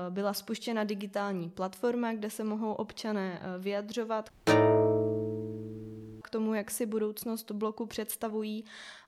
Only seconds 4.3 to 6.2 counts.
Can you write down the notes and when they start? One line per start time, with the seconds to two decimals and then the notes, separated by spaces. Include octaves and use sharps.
4.47 A2 D#4 D5 A#5